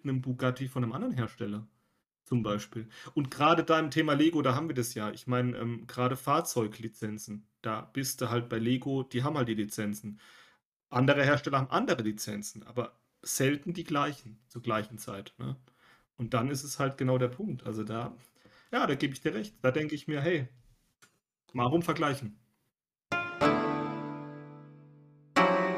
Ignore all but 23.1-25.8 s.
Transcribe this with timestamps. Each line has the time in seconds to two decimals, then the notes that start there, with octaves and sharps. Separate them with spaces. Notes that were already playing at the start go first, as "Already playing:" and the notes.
23.12 F4
23.41 D3 A3 B3 E4
25.36 F3 F#3 E4 F#4 G4